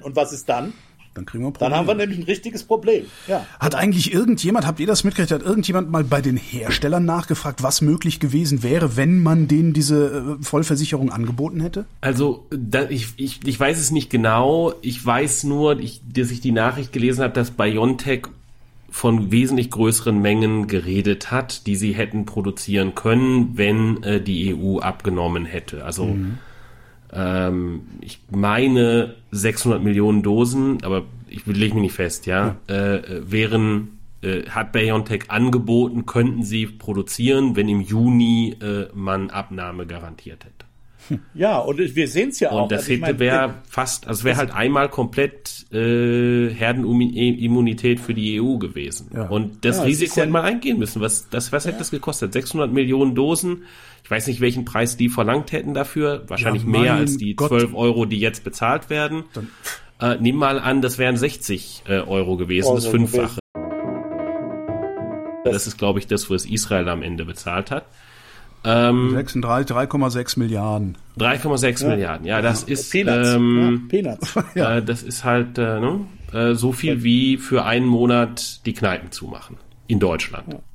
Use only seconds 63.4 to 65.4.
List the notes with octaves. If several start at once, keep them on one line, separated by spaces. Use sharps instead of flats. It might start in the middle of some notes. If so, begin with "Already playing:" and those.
E2 D#4
E4
D#4
E4
B2 G3 D#4
E4
D#4
E2 E4
D#4
E4
D#4
B2 G3 E4
D#4
A#1 E4
G4
A#2 G3 E4
D#4
E4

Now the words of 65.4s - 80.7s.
das- Das ist, glaube ich, das, was Israel am Ende bezahlt hat. Ähm, 36, 3,6 Milliarden. 3,6 Milliarden. Ja, das ist Peanuts. ähm, ja, Peanuts. Ja. äh, das ist halt äh, ne? äh, so viel wie für einen Monat die Kneipen zumachen in Deutschland.